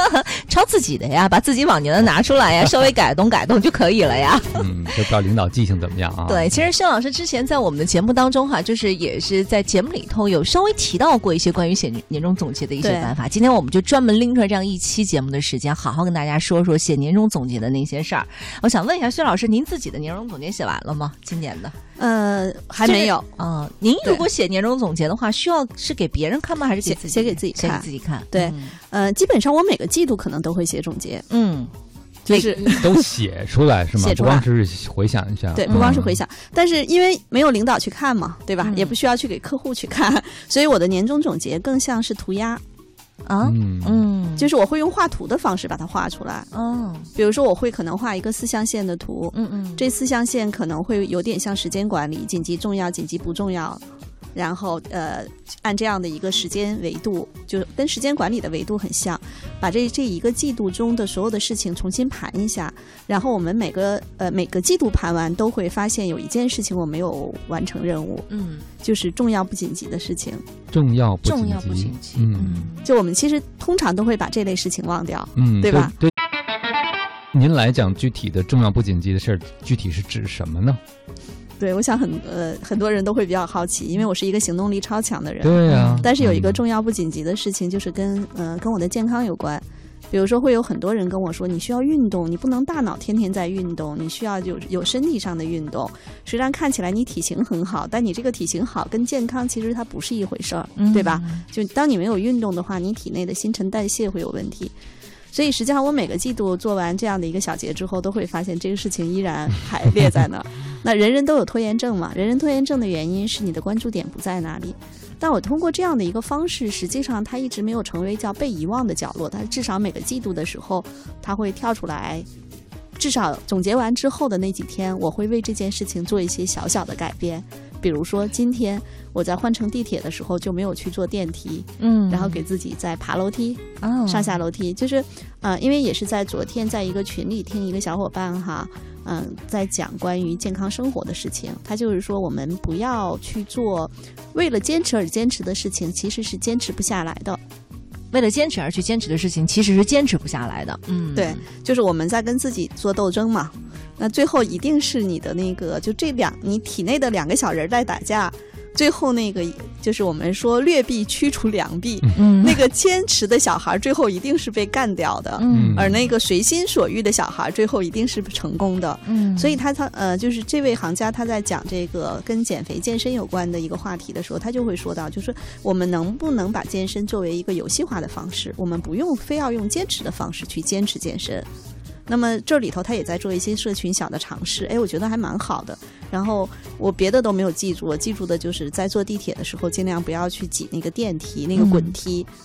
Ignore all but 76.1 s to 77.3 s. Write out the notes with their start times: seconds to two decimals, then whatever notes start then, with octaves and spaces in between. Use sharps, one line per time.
76.18 E4
76.33 D4
76.49 A3
76.64 A#3
76.74 D4
76.84 E4
76.93 G4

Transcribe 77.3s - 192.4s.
对您来讲，具体的重要不紧急的事儿，具体是指什么呢？对我想很呃很多人都会比较好奇，因为我是一个行动力超强的人，对呀，但是有一个嗯重要不紧急的事情，就是跟呃跟我的健康有关。比如说，会有很多人跟我说，你需要运动，你不能大脑天天在运动，你需要有有身体上的运动。虽然看起来你体型很好，但你这个体型好跟健康其实它不是一回事儿，嗯对吧？就当你没有运动的话，你体内的新陈代谢会有问题。所以实际上，我每个季度做完这样的一个小结之后，都会发现这个事情依然还列在那儿。那人人都有拖延症嘛？人人拖延症的原因是你的关注点不在那里。但我通过这样的一个方式，实际上它一直没有成为叫被遗忘的角落。它至少每个季度的时候，它会跳出来。至少总结完之后的那几天，我会为这件事情做一些小小的改变。比如说，今天我在换乘地铁的时候就没有去坐电梯，嗯，然后给自己在爬楼梯，哦上下楼梯，就是，呃，因为也是在昨天在一个群里听一个小伙伴哈，嗯、在讲关于健康生活的事情。他就是说，我们不要去做为了坚持而坚持的事情，其实是坚持不下来的。为了坚持而去坚持的事情，其实是坚持不下来的。嗯，对，就是我们在跟自己做斗争嘛。那最后一定是你的那个，就这两你体内的两个小人儿在打架，最后那个就是我们说劣币驱除良币，嗯，那个坚持的小孩儿最后一定是被干掉的。嗯而那个随心所欲的小孩，最后一定是成功的。嗯，所以他他呃，就是这位行家他在讲这个跟减肥健身有关的一个话题的时候，他就会说到，就是我们能不能把健身作为一个游戏化的方式，我们不用非要用坚持的方式去坚持健身。那么这里头他也在做一些社群小的尝试，哎，我觉得还蛮好的。然后我别的都没有记住，我记住的就是在坐地铁的时候，尽量不要去挤那个电梯、那个滚梯，